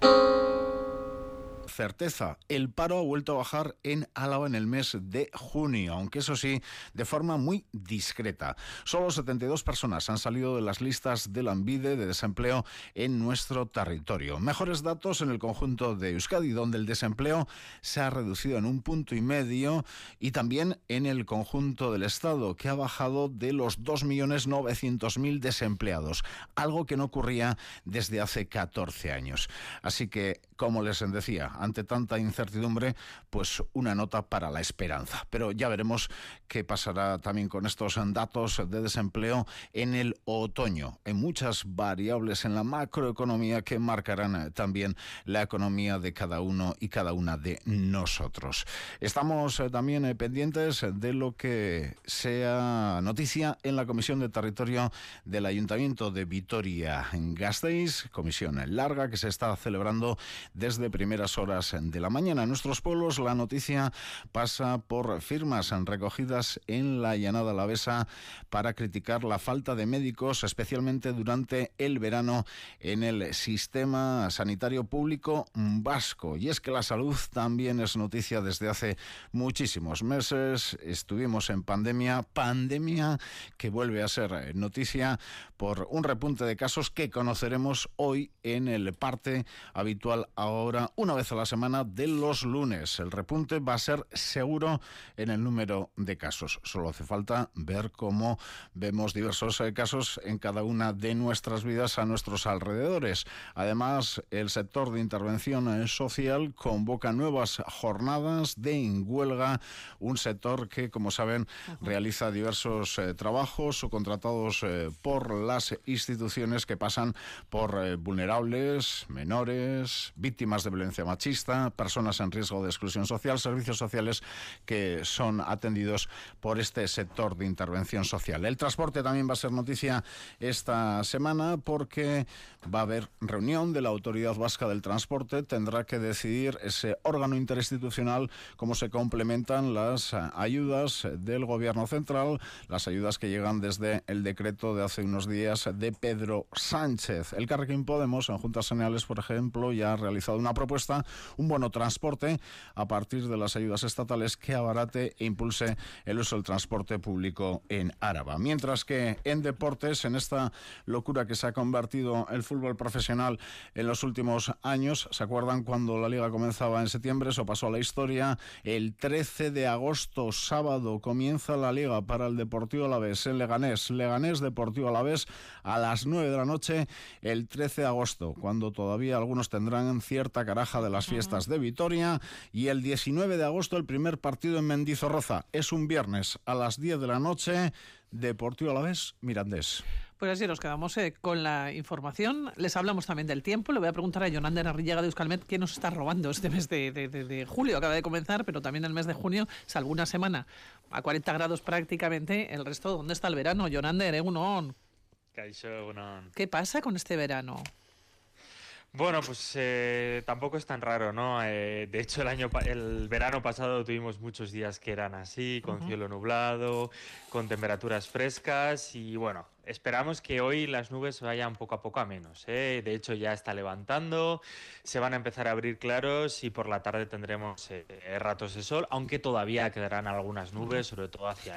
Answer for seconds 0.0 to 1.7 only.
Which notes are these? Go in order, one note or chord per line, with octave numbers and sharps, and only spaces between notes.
G#3 C4 C#4 D#4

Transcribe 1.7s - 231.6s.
certeza. El paro ha vuelto a bajar en Álava en el mes de junio, aunque eso sí, de forma muy discreta. Solo 72 personas han salido de las listas del Ambide de desempleo en nuestro territorio. Mejores datos en el conjunto de Euskadi, donde el desempleo se ha reducido en un punto y medio, y también en el conjunto del Estado, que ha bajado de los 2.900.000 desempleados, algo que no ocurría desde hace 14 años. Así que, como les decía, ante tanta incertidumbre, pues una nota para la esperanza. Pero ya veremos qué pasará también con estos datos de desempleo en el otoño. Hay muchas variables en la macroeconomía que marcarán también la economía de cada uno y cada una de nosotros. Estamos eh, también eh, pendientes de lo que sea noticia en la Comisión de Territorio del Ayuntamiento de Vitoria Gasteiz, comisión larga que se está celebrando desde primeras horas de la mañana. En nuestros pueblos la noticia pasa por firmas recogidas en la llanada alavesa para criticar la falta de médicos, especialmente durante el verano en el sistema sanitario público vasco. Y es que la salud también es noticia desde hace muchísimos meses. Estuvimos en pandemia, pandemia que vuelve a ser noticia un repunte de casos que conoceremos hoy en el parte habitual ahora, una vez a la semana de los lunes. El repunte va a ser seguro en el número de casos. Solo hace falta ver cómo vemos diversos eh, casos en cada una de nuestras vidas a nuestros alrededores. Además, el sector de intervención eh, social convoca nuevas jornadas de huelga, un sector que, como saben, realiza diversos eh, trabajos o contratados eh, por las instituciones que pasan por eh, vulnerables, menores, víctimas de violencia machista, personas en riesgo de exclusión social, servicios sociales que son atendidos por este sector de intervención social. El transporte también va a ser noticia esta semana porque va a haber reunión de la Autoridad Vasca del Transporte. Tendrá que decidir ese órgano interinstitucional cómo se complementan las eh, ayudas del Gobierno central, las ayudas que llegan desde el decreto de hace unos días de Pedro Sánchez. El Carrequín Podemos en Juntas Generales, por ejemplo, ya ha realizado una propuesta, un bono transporte a partir de las ayudas estatales que abarate e impulse el uso del transporte público en Áraba. Mientras que en deportes, en esta locura que se ha convertido el fútbol profesional en los últimos años, ¿se acuerdan cuando la liga comenzaba en septiembre? Eso pasó a la historia. El 13 de agosto, sábado, comienza la liga para el Deportivo Alavés en Leganés. Leganés Deportivo Alavés a las 9 de la noche el 13 de agosto, cuando todavía algunos tendrán cierta caraja de las fiestas de Vitoria. Y el 19 de agosto el primer partido en Mendizorroza. Es un viernes a las 10 de la noche. Deportivo Alavés Mirandés. Pues así nos quedamos eh, con la información. Les hablamos también del tiempo. Le voy a preguntar a Jonander Arrillaga de Euskalmet qué nos está robando este mes de, de- de- de julio. Acaba de comenzar, pero también el mes de junio, salvo una semana a 40 grados prácticamente. El resto, ¿dónde está el verano? Kaixo, egunon. ¿Qué pasa con este verano? Bueno, pues eh, tampoco es tan raro, ¿no? Eh, de hecho, el año, el verano pasado tuvimos muchos días que eran así, con cielo nublado, con temperaturas frescas y bueno, esperamos que hoy las nubes vayan poco a poco a menos. ¿eh? De hecho, ya está levantando, se van a empezar a abrir claros y por la tarde tendremos eh, ratos de sol, aunque todavía quedarán algunas nubes, sobre todo hacia